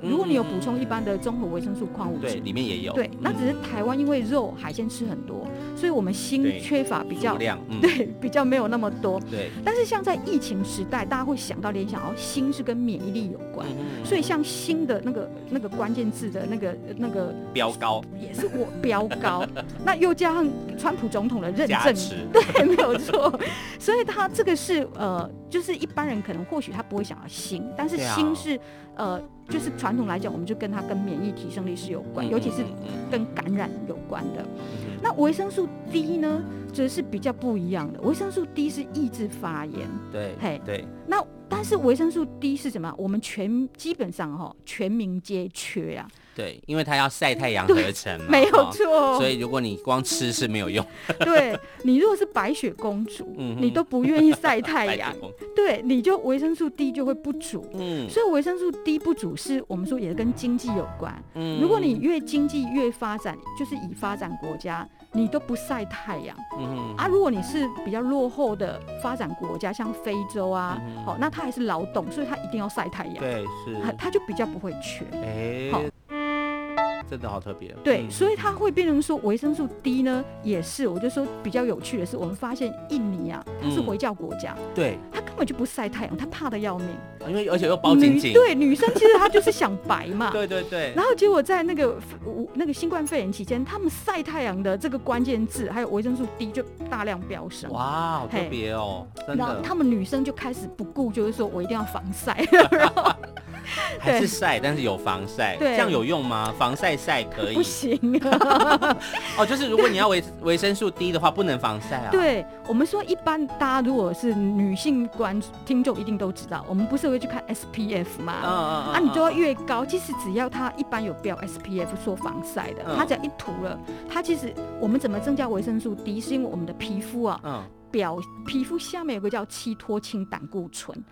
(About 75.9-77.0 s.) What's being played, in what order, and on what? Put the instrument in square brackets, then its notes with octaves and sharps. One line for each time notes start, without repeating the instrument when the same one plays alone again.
[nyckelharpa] D4
[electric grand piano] E5 A5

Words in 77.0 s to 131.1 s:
真的好特别，对，嗯、所以他会变成说维生素 D 呢，也是，我就说比较有趣的是，我们发现印尼啊，它是回教国家，嗯、对，他根本就不晒太阳，他怕的要命，因为而且又包紧紧，对，女生其实她就是想白嘛， 对对对，然后结果在那个 那个新冠肺炎期间，他们晒太阳的这个关键字还有维生素 D 就大量飙升，哇，好特别哦！然后他们女生就开始不顾，就是说我一定要防晒，还是晒，但是有防晒，这样有用吗？防晒晒可以？不行啊！哦，就是如果你要维维生素 D 的话，不能防晒啊。对，我们说一般大家如果是女性观听众，一定都知道，我们不是会去看 SPF 吗？啊，你就要越高，其实只要它一般有标 SPF 说防晒的，它只要一涂了，它其实我们怎么增加维生素 D？是因为我们的皮肤啊，嗯，表皮肤下面有个叫七脱氢胆固醇，